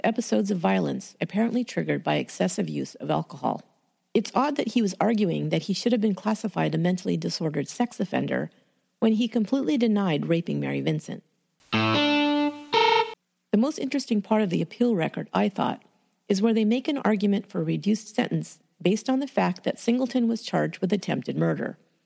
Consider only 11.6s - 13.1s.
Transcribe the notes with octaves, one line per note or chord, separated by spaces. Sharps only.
A2
D4
A4 A#4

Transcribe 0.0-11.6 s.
episodes of violence apparently triggered by excessive use of alcohol. It's odd that he was arguing that he should have been classified a mentally disordered sex offender when he completely denied raping Mary Vincent.